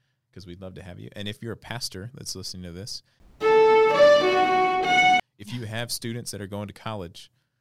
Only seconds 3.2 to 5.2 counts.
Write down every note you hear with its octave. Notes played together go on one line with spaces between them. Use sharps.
A4
D5
F#4
F#5